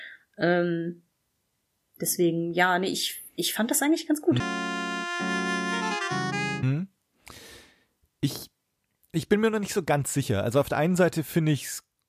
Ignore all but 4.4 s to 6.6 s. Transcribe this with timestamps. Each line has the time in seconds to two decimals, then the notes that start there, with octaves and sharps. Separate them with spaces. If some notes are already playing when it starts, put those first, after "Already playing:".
Already playing: F#3 A3 C#4 F4 F#4
5.20 F#3 A3 C#4 F#4
5.72 A#4
5.82 A4
5.91 G#4
6.01 G4
6.09 F#2 C#3 E3 G3 F#4
6.32 G#4